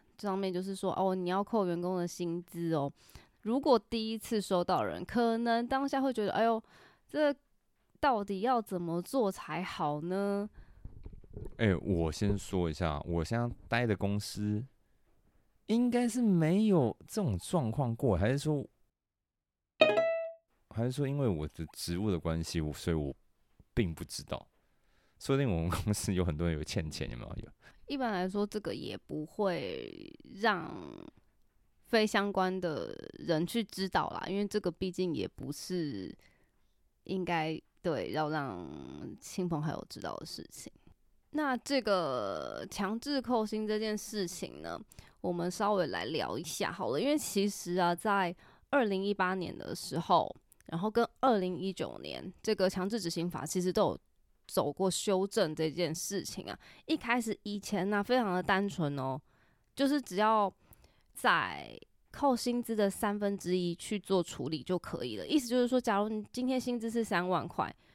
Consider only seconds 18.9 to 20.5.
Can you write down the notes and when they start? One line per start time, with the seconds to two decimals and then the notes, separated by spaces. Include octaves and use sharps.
19.81 D#5
19.89 G#4
19.97 E5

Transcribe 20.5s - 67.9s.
还是说，因为我的职务的关系，我所以我并不知道。说不定我们公司有很多人有欠钱，有没有？有。一般来说，这个也不会让。非相关的人去知道啦，因为这个毕竟也不是应该对，要让亲朋好友知道的事情。那这个强制扣薪这件事情呢，我们稍微来聊一下好了，因为其实啊，在二零一八年的时候，然后跟二零一九年这个强制执行法其实都有走过修正这件事情啊。一开始以前呢，非常的单纯哦，就是只要在扣薪资的三分之一去做处理就可以了。意思就是说，假如你今天薪资是三万块，